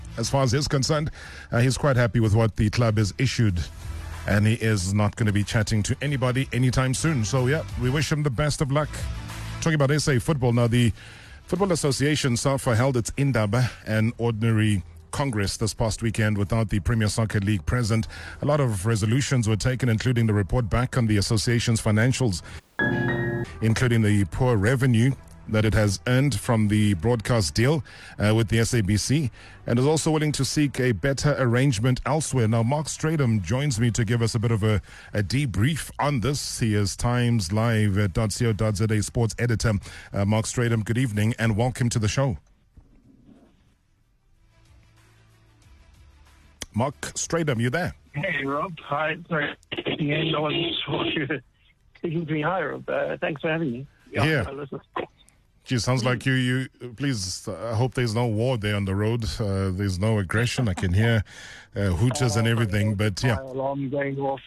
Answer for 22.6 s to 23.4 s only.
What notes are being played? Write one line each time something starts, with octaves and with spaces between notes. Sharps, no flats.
C2 A#2 F3 G#6
A#6